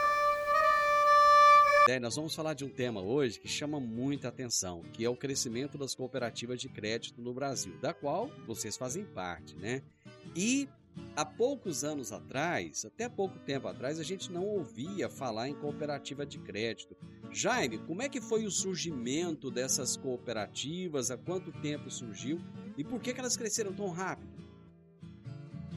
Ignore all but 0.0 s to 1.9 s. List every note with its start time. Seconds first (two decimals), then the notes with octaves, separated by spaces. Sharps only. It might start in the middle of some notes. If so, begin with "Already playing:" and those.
Already playing: D5
0.45 D5
0.53 D#5
0.62 D5
1.05 D5
1.66 D5